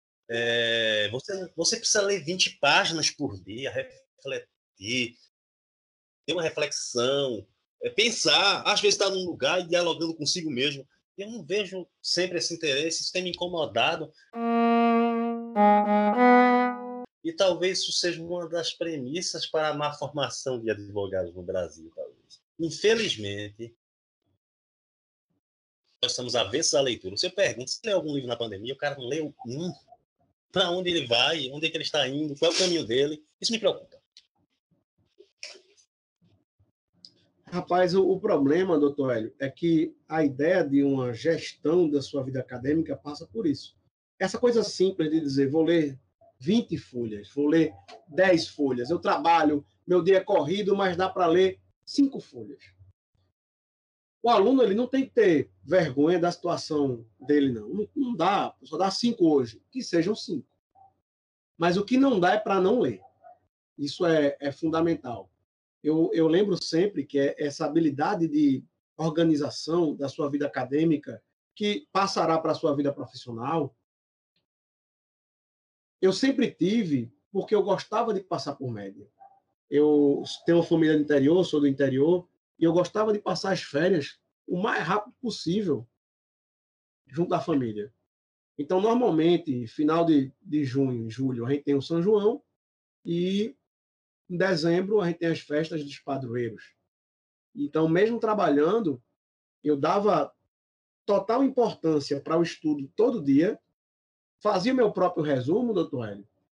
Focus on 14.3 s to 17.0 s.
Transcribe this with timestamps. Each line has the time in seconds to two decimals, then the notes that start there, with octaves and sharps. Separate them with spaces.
14.39 A#3
15.57 G#3
15.87 G#3
16.16 B3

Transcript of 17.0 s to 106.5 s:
e talvez isso seja uma das premissas para a má formação de advogados no Brasil, talvez. Infelizmente, nós estamos avessos à leitura. Você pergunta, se leu algum livro na pandemia, o cara não leu um. Para onde ele vai, onde é que ele está indo, qual é o caminho dele. Isso me preocupa. Rapaz, o, o, problema, doutor Hélio, é que a ideia de uma gestão da sua vida acadêmica passa por isso. Essa coisa simples de dizer, vou ler 20 folhas, vou ler 10 folhas. Eu trabalho, meu dia é corrido, mas dá para ler 5 folhas. O aluno ele não tem que ter vergonha da situação dele, não. Não, não dá, só dá 5 hoje, que sejam 5. Mas o que não dá é para não ler. Isso é, é fundamental. Eu, eu lembro sempre que é essa habilidade de organização da sua vida acadêmica, que passará para a sua vida profissional, eu sempre tive, porque eu gostava de passar por média. Eu tenho uma família do interior, sou do interior, e eu gostava de passar as férias o mais rápido possível junto à família. Então, normalmente, final de, de junho, julho, a gente tem o São João e em dezembro a gente tem as festas dos padroeiros. Então, mesmo trabalhando, eu dava total importância para o estudo todo dia fazia meu próprio resumo, doutor Hélio,